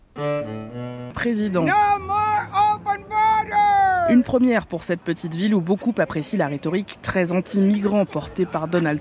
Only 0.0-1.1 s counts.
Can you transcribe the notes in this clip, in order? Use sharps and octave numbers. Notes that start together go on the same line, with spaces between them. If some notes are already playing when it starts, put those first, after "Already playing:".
D3
A2
B2